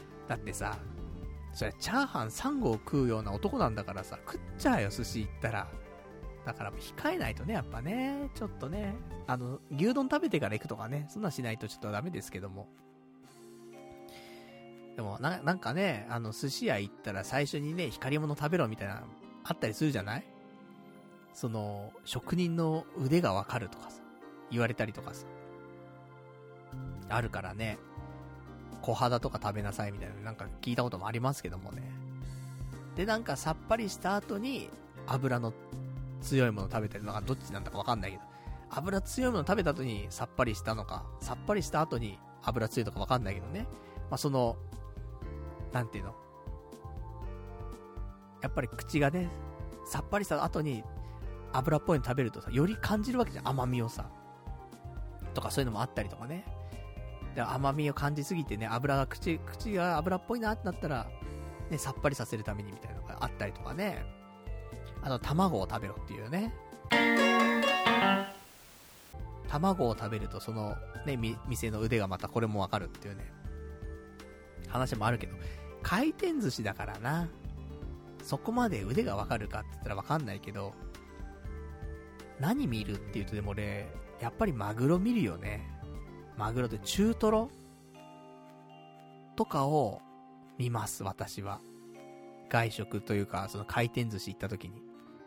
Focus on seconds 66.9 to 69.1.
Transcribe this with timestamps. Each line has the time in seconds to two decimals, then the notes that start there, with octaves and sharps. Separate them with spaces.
66.92 A#3 D4
67.17 F#4 C#5
67.40 D4
67.62 C#5
67.68 F#4
67.86 A#3 B3
68.02 G3